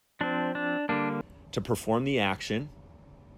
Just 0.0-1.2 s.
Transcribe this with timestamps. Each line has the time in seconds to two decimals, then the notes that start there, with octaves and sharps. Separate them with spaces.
0.21 F3 C4 D4
0.55 D4
0.89 D3 G3 A#3 D4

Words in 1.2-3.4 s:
to perform the action,